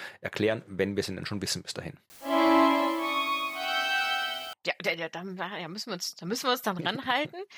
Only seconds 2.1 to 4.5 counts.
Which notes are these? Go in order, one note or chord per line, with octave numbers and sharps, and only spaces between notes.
C#4 D4 E4 D5 E5 C6
C#6 D#6
E5 F#5 G5 E6 G6